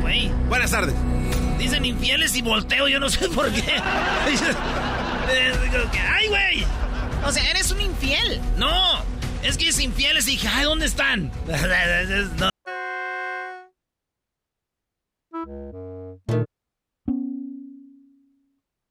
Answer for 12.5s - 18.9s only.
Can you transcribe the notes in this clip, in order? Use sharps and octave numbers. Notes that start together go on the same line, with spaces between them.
F#4 C5
E4
C#2
F#2
A#2 D3 D#3 A3
B3 C#4